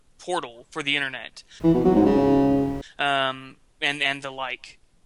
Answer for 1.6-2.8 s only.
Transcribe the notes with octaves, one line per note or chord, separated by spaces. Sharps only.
E3
B2
F#3
G#2
C#3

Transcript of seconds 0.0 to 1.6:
portal for the internet,